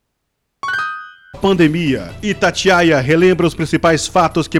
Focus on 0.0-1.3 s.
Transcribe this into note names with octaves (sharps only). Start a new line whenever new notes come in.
C#6
F#6
G6
D#6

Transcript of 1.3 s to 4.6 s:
pandemia. Itatiaia relembra os principais fatos que